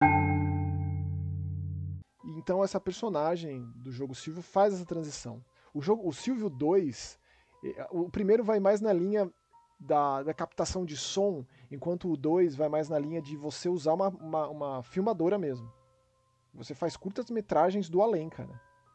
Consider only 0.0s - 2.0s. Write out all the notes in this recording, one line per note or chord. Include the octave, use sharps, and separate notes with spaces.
F#2 D3 D4 G5 A5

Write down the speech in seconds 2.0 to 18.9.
Então essa personagem do jogo Silvio faz essa transição. O jogo, o Silvio 2, eh, o primeiro vai mais na linha da, da captação de som, enquanto o 2 vai mais na linha de você usar uma, uma, uma filmadora mesmo. Você faz curtas metragens do além, cara.